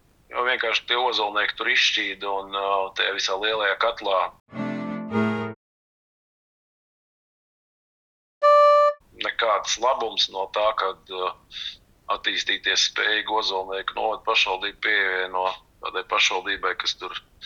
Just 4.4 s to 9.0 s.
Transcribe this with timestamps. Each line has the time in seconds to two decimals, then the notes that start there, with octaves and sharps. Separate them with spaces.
4.52 C3 F3 A3 D4
5.10 A2 A3 G#4 A#4
8.43 D5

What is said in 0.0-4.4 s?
Jo vienkārši tie ozolnieki tur izšķīda un uh, tajā visā lielajā katlā